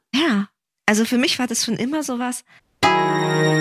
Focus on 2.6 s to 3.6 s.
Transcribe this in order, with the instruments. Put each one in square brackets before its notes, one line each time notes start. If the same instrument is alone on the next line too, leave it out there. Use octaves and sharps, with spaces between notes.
[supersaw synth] D#3 A#6 [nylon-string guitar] F#3 F5 [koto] E4 G#4